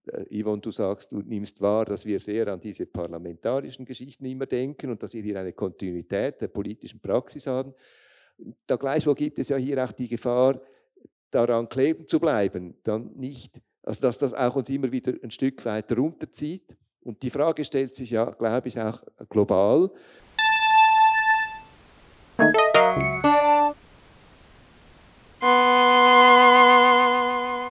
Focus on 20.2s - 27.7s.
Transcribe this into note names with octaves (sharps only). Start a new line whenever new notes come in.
A5
D#3 A3 A#3 G#6
A4 D#5 E5
F#3 A#4 D#5 F5
C#2 C#7
D4 D5
A5
B3 C6